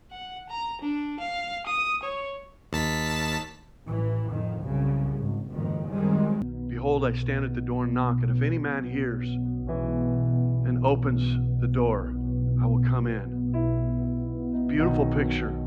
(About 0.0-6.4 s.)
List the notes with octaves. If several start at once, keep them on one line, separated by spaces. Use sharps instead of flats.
F#5
A#5
D4
F5
D#6
C#5
D#2 A5 B6
A1 E3
F2 A2 D#3
C2 F#2 C#3
G#1
F#1 F2 G#2 D#3
F#2 D#3 G3 G#3 C4